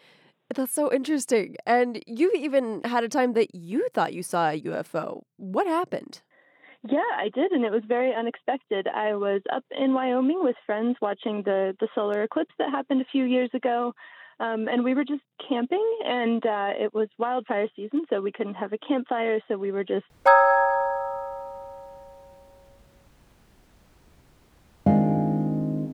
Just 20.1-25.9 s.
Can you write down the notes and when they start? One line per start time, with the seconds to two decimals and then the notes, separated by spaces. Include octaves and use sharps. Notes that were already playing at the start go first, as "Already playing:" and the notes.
20.26 C#5 G5 A#5 D#6 E6 G#6
24.86 D#3 G#3 C4 D4 F4 F5